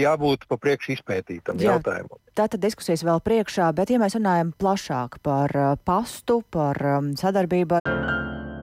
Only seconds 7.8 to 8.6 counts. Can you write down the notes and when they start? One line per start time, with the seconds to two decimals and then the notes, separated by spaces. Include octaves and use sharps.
7.85 D2 C#3 F3 A3 C4 F6 G6
8.03 F#6
8.08 F6 G6